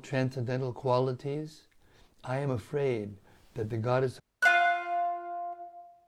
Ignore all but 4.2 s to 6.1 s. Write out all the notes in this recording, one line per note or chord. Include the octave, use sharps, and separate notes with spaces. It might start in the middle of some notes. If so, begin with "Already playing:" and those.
F4 F5 E6 F#6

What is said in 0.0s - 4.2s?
transcendental qualities, I am afraid that the goddess